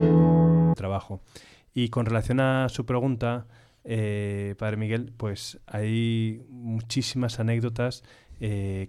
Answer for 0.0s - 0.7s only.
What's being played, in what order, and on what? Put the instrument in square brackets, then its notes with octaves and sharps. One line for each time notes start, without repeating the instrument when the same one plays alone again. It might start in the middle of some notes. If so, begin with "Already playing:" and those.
Already playing: [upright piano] E2 D3 A3 [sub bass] E3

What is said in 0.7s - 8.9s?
trabajo. Y con relación a su pregunta, eh, Padre Miguel, pues hay muchísimas anécdotas eh,